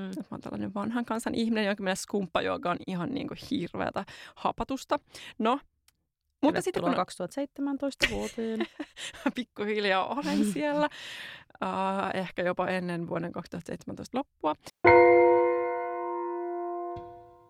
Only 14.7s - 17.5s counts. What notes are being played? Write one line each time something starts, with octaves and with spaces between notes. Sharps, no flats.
F4 B4 A#5 C7